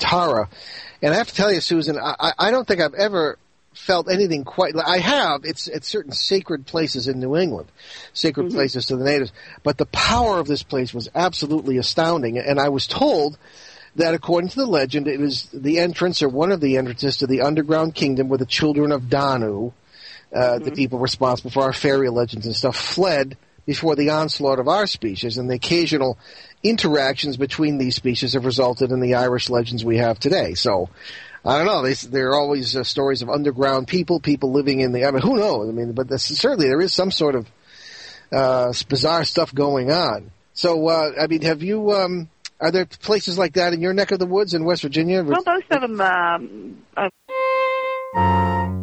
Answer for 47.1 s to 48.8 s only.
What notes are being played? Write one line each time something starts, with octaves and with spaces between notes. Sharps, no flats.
C5
F#2 F3 A4 A#5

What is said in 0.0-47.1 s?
Tara. And I have to tell you, Susan, I, I I don't think I've ever felt anything quite like I have. It's at certain sacred places in New England, sacred places to the natives. But the power of this place was absolutely astounding. And I was told that according to the legend, it was the entrance or one of the entrances to the underground kingdom where the children of Danu, uh, the people responsible for our fairy legends and stuff, fled before the onslaught of our species, and the occasional interactions between these species have resulted in the Irish legends we have today. So, I don't know. They, there are always uh, stories of underground people, people living in the. I mean, who knows? I mean, but this, certainly there is some sort of uh, bizarre stuff going on. So, uh, I mean, have you? Um, Are there places like that in your neck of the woods in West Virginia? Well, most of them, um, uh,